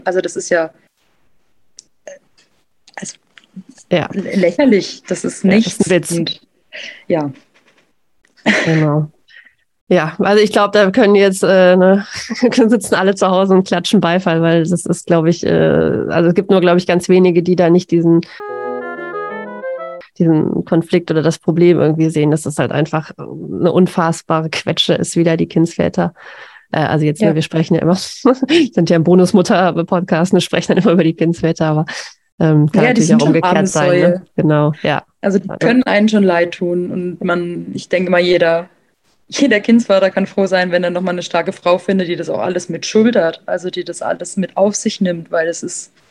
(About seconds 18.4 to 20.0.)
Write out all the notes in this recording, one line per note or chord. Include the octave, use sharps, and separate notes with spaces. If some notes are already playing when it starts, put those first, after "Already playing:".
Already playing: G#4
B2
B3
E2 F4
E2 F4
E2 G#4
G#3 A4
F3 B4
F3 C5
F3 E5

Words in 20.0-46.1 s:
diesen Konflikt oder das Problem irgendwie sehen, dass das halt einfach eine unfassbare Quetsche ist, wieder die Kindsväter. Äh, also jetzt, ja. wir sprechen ja immer, sind ja im Bonusmutter-Podcast, wir sprechen dann immer über die Kindsväter, aber ähm, kann ja, natürlich auch umgekehrt sein. Ne? Genau, ja. Also die können einen schon leid tun und man, ich denke mal, jeder jeder Kindsvater kann froh sein, wenn er nochmal eine starke Frau findet, die das auch alles mit schultert, also die das alles mit auf sich nimmt, weil es ist